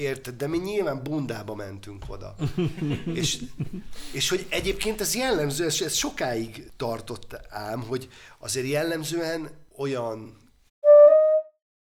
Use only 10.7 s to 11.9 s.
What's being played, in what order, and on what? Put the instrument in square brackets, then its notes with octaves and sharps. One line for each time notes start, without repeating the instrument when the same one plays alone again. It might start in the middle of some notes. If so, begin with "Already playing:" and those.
[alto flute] D5
D#5